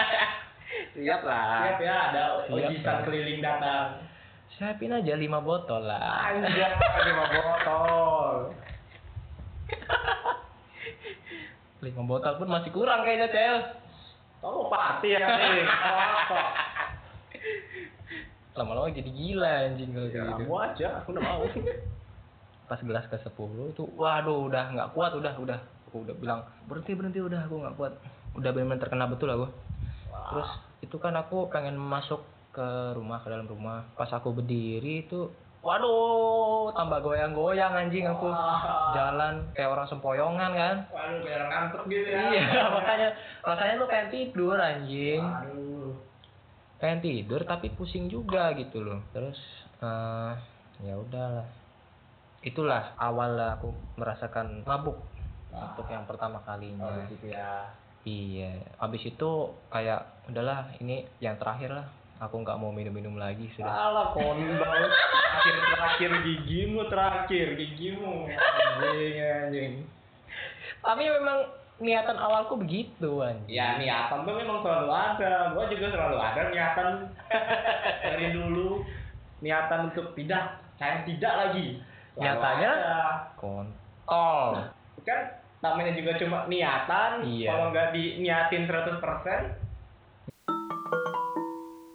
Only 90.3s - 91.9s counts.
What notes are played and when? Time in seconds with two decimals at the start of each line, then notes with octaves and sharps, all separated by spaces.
90.48 E4 E6
90.70 D6
90.86 D6
90.92 B4 C#6
91.06 C#6
91.14 B5
91.36 E4